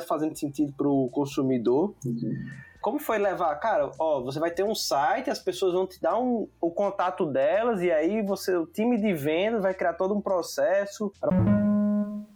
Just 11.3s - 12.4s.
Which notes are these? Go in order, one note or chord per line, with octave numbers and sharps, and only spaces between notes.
F#3
A2
G#3